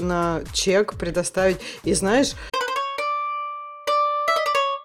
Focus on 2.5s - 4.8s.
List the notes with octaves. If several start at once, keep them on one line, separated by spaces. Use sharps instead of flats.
C5
B4
C5
C#5
D5
D5
E5
D#5
D5
C#5